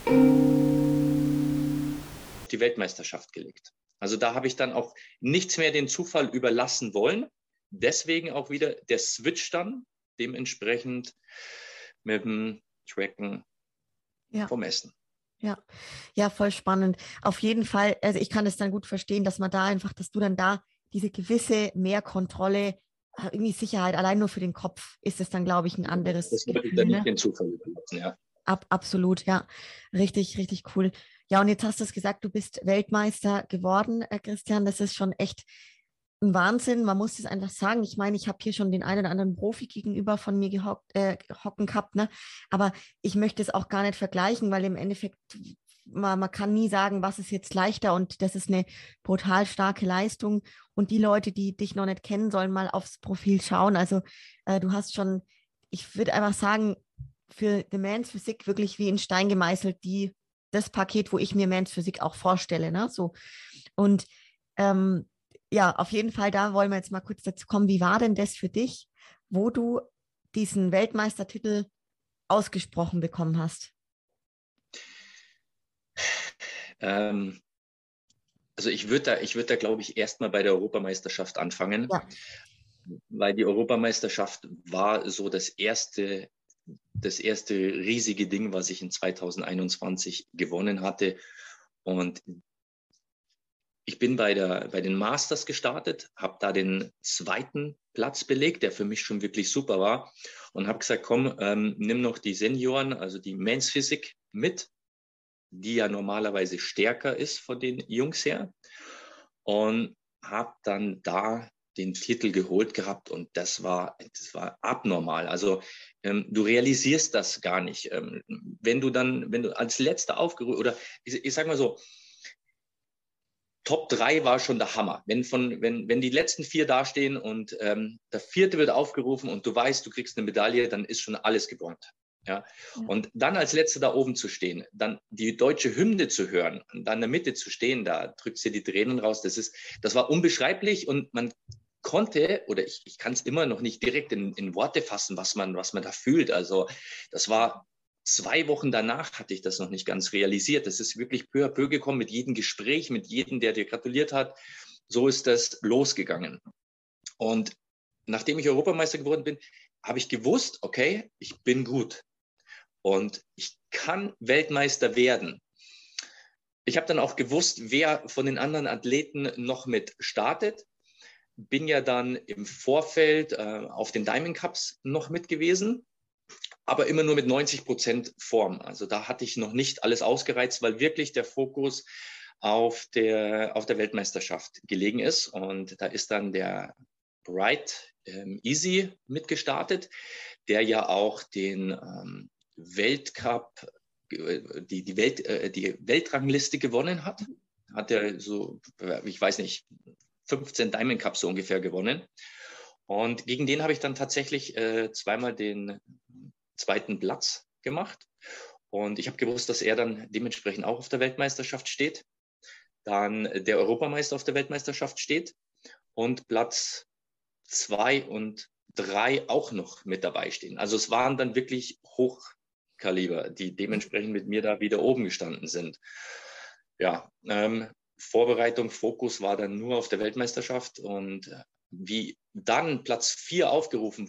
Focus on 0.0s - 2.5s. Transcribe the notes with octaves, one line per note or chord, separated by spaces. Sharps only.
D3 C4 A#4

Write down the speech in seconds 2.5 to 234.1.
die Weltmeisterschaft gelegt. Also da habe ich dann auch nichts mehr den Zufall überlassen wollen. Deswegen auch wieder der Switch dann dementsprechend mit dem Tracken ja. vom Essen. Ja, ja, voll spannend. Auf jeden Fall, also ich kann es dann gut verstehen, dass man da einfach, dass du dann da diese gewisse Mehrkontrolle, äh, irgendwie Sicherheit, allein nur für den Kopf ist es dann, glaube ich, ein anderes. Das würde ich dann nicht ne? den Zufall überlassen, ja. Ab, absolut, ja. Richtig, richtig cool. Ja, und jetzt hast du es gesagt, du bist Weltmeister geworden, äh, Christian. Das ist schon echt ein Wahnsinn. Man muss es einfach sagen. Ich meine, ich habe hier schon den einen oder anderen Profi gegenüber von mir gehockt, äh, hocken gehabt, ne? Aber ich möchte es auch gar nicht vergleichen, weil im Endeffekt man, man kann nie sagen, was ist jetzt leichter und das ist eine brutal starke Leistung. Und die Leute, die dich noch nicht kennen, sollen mal aufs Profil schauen. Also äh, du hast schon, ich würde einfach sagen, für The Man's Physik wirklich wie in Stein gemeißelt, die das Paket, wo ich mir Man's Physik auch vorstelle. Ne? So. Und ähm, ja, auf jeden Fall, da wollen wir jetzt mal kurz dazu kommen. Wie war denn das für dich, wo du diesen Weltmeistertitel ausgesprochen bekommen hast? Ähm, also ich würde da, ich würde da, glaube ich, erstmal bei der Europameisterschaft anfangen, ja. weil die Europameisterschaft war so das erste, das erste riesige Ding, was ich in 2021 gewonnen hatte. Und ich bin bei, der, bei den Masters gestartet, habe da den zweiten Platz belegt, der für mich schon wirklich super war und habe gesagt, komm, ähm, nimm noch die Senioren, also die Men's Physik mit, die ja normalerweise stärker ist von den Jungs her und habe dann da den Titel geholt gehabt und das war, das war abnormal. Also ähm, du realisierst das gar nicht. Ähm, wenn du dann, wenn du als letzter aufgerufen oder ich, ich sag mal so, Top 3 war schon der Hammer. Wenn, von, wenn, wenn die letzten vier dastehen und ähm, der vierte wird aufgerufen und du weißt, du kriegst eine Medaille, dann ist schon alles gebrannt. Ja? ja? Und dann als Letzter da oben zu stehen, dann die deutsche Hymne zu hören und dann in der Mitte zu stehen, da drückst du die Tränen raus. Das, ist, das war unbeschreiblich und man konnte, oder ich, ich kann es immer noch nicht direkt in, in Worte fassen, was man, was man da fühlt. Also das war zwei Wochen danach hatte ich das noch nicht ganz realisiert. Das ist wirklich peu à peu gekommen mit jedem Gespräch, mit jedem, der dir gratuliert hat. So ist das losgegangen. Und nachdem ich Europameister geworden bin, habe ich gewusst, okay, ich bin gut und ich kann Weltmeister werden. Ich habe dann auch gewusst, wer von den anderen Athleten noch mit startet. Bin ja dann im Vorfeld äh, auf den Diamond Cups noch mit gewesen aber immer nur mit 90 Prozent Form. Also da hatte ich noch nicht alles ausgereizt, weil wirklich der Fokus auf der, auf der Weltmeisterschaft gelegen ist. Und da ist dann der Bright ähm, Easy mitgestartet, der ja auch den ähm, Weltcup, äh, die, die, Welt, äh, die Weltrangliste gewonnen hat. Hat er so, ich weiß nicht, 15 Diamond Cups so ungefähr gewonnen. Und gegen den habe ich dann tatsächlich äh, zweimal den zweiten Platz gemacht. Und ich habe gewusst, dass er dann dementsprechend auch auf der Weltmeisterschaft steht. Dann der Europameister auf der Weltmeisterschaft steht und Platz zwei und drei auch noch mit dabei stehen. Also es waren dann wirklich Hochkaliber, die dementsprechend mit mir da wieder oben gestanden sind. Ja, ähm, Vorbereitung, Fokus war dann nur auf der Weltmeisterschaft und wie dann Platz vier aufgerufen